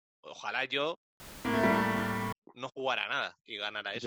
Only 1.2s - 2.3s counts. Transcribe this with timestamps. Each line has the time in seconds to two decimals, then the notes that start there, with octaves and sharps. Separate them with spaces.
1.45 A2 A#3
1.54 A3
1.63 G3
1.70 A2 A3
1.96 A2